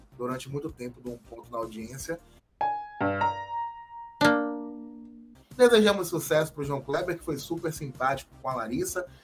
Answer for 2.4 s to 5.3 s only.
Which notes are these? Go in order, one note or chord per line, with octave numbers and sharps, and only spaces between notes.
G#5
G2
A#5
A#3 D4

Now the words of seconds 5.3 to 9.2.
Desejamos sucesso para o João Kleber, que foi super simpático com a Larissa.